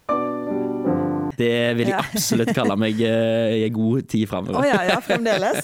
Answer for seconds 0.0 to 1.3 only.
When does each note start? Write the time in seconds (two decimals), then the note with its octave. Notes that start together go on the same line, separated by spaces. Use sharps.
0.09 B2 B3 D4 D5 D6
0.47 B2 G3 D4
0.84 G2 D3 F3 C4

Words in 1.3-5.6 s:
Det vil jeg Ja. absolutt kalle meg eh, i god tid Å oh, ja, ja, fremdeles.